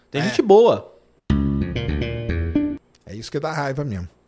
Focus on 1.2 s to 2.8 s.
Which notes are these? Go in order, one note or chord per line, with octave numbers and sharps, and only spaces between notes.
C#2
F2
A#2
D2
A#2
E2
D4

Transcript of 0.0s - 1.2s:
Tem É. gente boa.